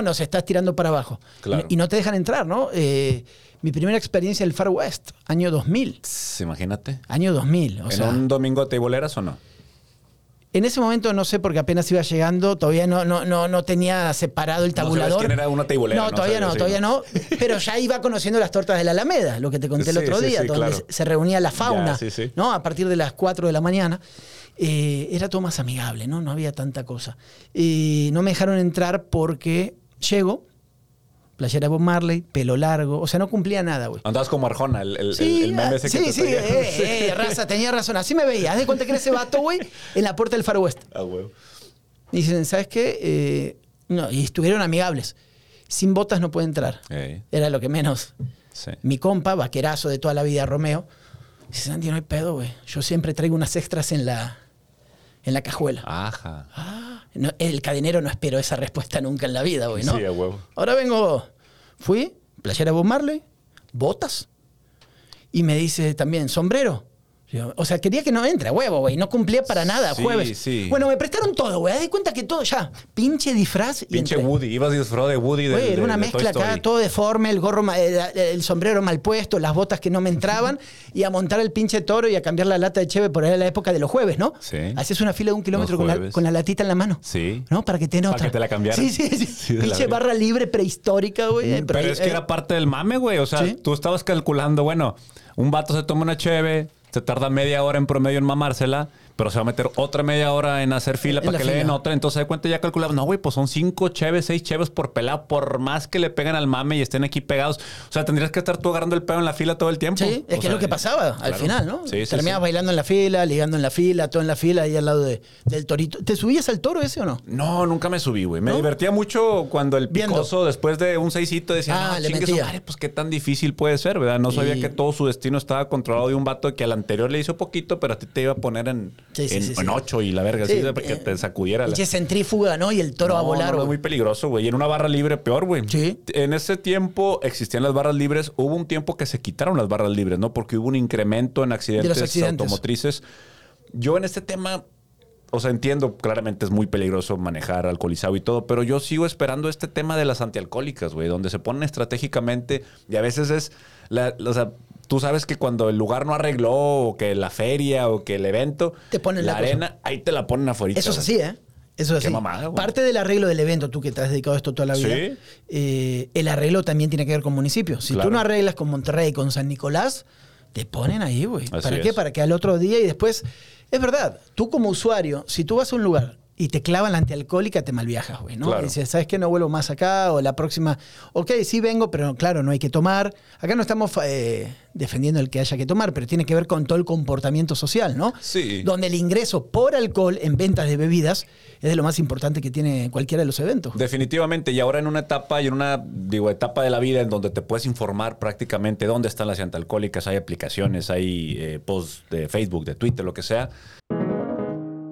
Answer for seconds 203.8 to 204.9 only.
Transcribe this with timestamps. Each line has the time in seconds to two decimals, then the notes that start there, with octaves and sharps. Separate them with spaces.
203.90 E3 G#3
204.00 D#3 F#3
204.09 G#3 B3
204.19 A#3 C#4
204.28 B3 D#4
204.39 G#3 B3
204.48 D#3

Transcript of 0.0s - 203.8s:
Nos estás tirando para abajo. Claro. Y, y no te dejan entrar, ¿no? Eh, mi primera experiencia en el Far West, año 2000. Tss, Imagínate. Año 2000. O ¿En sea, un domingo de teiboleras o no? en ese momento no sé porque apenas iba llegando, todavía no, no, no, no tenía separado el No tabulador. quién era una teibolera, No, no todavía no, todavía ¿no? no. Pero ya iba conociendo las tortas de la Alameda, lo que te conté el Sí, otro sí, día, sí, donde claro. se reunía la fauna, Ya. ¿no? A partir de las 4 de la mañana. Eh, era todo más amigable, ¿no? No había tanta cosa. Y no me dejaron entrar porque llego, playera Bob Marley, pelo largo, o sea, no cumplía nada, güey. Andabas como Arjona, el, el, Sí, el meme ese que sí, te sí, traía. eh, eh, raza, tenía razón. Así me veía. Haz de cuenta que era ese vato, güey, en la puerta del Far West. Ah, huevo. Y dicen, ¿sabes qué? Eh, no, y estuvieron amigables. Sin botas no puede entrar. Ey, Era lo que menos. sí. Mi compa, vaquerazo de toda la vida, Romeo, dice, Santi, no hay pedo, güey. Yo siempre traigo unas extras en la, en la cajuela. Ajá. Ah, no, el cadenero no esperó esa respuesta nunca en la vida, güey, ¿no? Sí, a huevo. Ahora vengo, fui, playera Bob Marley, botas, y me dice también, sombrero. Yo, o sea, quería que no entre, huevo, güey. No cumplía para nada, Sí, jueves. sí. Bueno, me prestaron todo, güey. Haz cuenta que todo ya. Pinche disfraz. y Pinche entré. Woody. Ibas disfrazado de Woody. Güey, era una de mezcla acá, todo deforme, el gorro, ma- el, el sombrero mal puesto, las botas que no me entraban, y a montar el pinche toro y a cambiar la lata de cheve por ahí en la época de los jueves, ¿no? Sí. Hacías una fila de un kilómetro con la, jueves. con la latita en la mano. Sí. ¿No? Para que te Para nota. que te la cambiaran. Sí, sí, sí. Pinche barra libre prehistórica, güey. eh, Pero es que eh, era parte del mame, güey. O sea, tú estabas calculando, bueno, un vato se toma una cheve, se tarda media hora en promedio en mamársela, pero se va a meter otra media hora en hacer fila para que le den otra. Entonces, de cuenta, ya calculaba, no, güey, pues son cinco cheves, seis cheves por pelado, por más que le peguen al mame y estén aquí pegados. O sea, tendrías que estar tú agarrando el pedo en la fila todo el tiempo. Sí, es O que sea, es lo que pasaba al claro. final, ¿no? Sí, sí, Terminabas sí. bailando en la fila, ligando en la fila, todo en la fila, ahí al lado de- del torito. ¿Te subías al toro ese o no? No, nunca me subí, güey. Me ¿No? divertía mucho cuando el Viendo. picoso, después de un seisito, decía, Ah, no, le metía. madre, pues qué tan difícil puede ser, ¿verdad? No sabía Y- que todo su destino estaba controlado de un vato que al anterior le hizo poquito, pero a ti te iba a poner en, Sí, sí, en, sí, sí. en ocho y la verga, Sí, así, para que eh, te sacudiera. la- Pinche centrífuga, ¿no? Y el toro No, a volar, no, muy peligroso, güey. Y en una barra libre, peor, güey. Sí. En ese tiempo existían las barras libres. Hubo un tiempo que se quitaron las barras libres, ¿no? Porque hubo un incremento en accidentes, accidentes. automotrices. Yo en este tema, o sea, entiendo, claramente es muy peligroso manejar alcoholizado y todo, pero yo sigo esperando este tema de las antialcohólicas, güey, donde se ponen estratégicamente y a veces es, la, o sea, tú sabes que cuando el lugar no arregló, o que la feria, o que el evento, Te ponen la la cosa. arena, ahí te la ponen afuera. Eso es así, ¿eh? Eso es Qué así. mamada. Parte del arreglo del evento, tú que te has dedicado a esto toda la vida, Sí. eh, el arreglo también tiene que ver con municipios. Si Claro. tú no arreglas con Monterrey, con San Nicolás, te ponen ahí, güey. ¿Para qué? es. Para que al otro día y después... Es verdad, tú como usuario, si tú vas a un lugar y te clavan la antialcohólica, te malviajas, güey, ¿no? Claro. Y dices, ¿sabes qué? No vuelvo más acá, o la próxima, ok, sí vengo, pero claro, no hay que tomar. Acá no estamos eh, defendiendo el que haya que tomar, pero tiene que ver con todo el comportamiento social, ¿no? Sí. Donde el ingreso por alcohol en ventas de bebidas es de lo más importante que tiene cualquiera de los eventos. Definitivamente, y ahora en una etapa y en una digo, etapa de la vida en donde te puedes informar prácticamente dónde están las antialcohólicas, hay aplicaciones, hay eh, posts de Facebook, de Twitter, lo que sea.